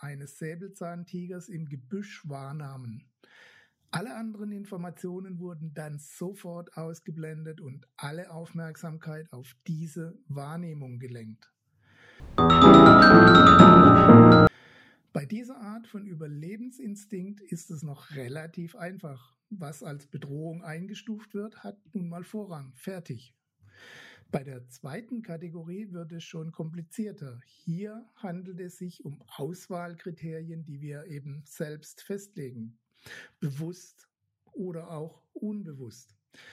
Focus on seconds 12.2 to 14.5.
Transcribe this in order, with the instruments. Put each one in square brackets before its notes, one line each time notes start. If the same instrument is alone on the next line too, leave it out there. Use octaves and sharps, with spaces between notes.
[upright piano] E2 [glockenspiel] D#6
[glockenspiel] E6
[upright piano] C#3 E3 G3 [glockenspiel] D#6
[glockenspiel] E6
[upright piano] B1 [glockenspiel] F6
[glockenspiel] G6
[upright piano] A2 F3
[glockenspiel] F6
[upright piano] F#1 [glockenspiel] E6
[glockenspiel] D#6
[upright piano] F#2 C#3 F3 G#3 [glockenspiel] E6
[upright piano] A#1
A#2 F3 A#3 D#4
[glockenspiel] F6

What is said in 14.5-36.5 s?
Bei dieser Art von Überlebensinstinkt ist es noch relativ einfach. Was als Bedrohung eingestuft wird, hat nun mal Vorrang. Fertig. Bei der zweiten Kategorie wird es schon komplizierter. Hier handelt es sich um Auswahlkriterien, die wir eben selbst festlegen. Bewusst oder auch unbewusst.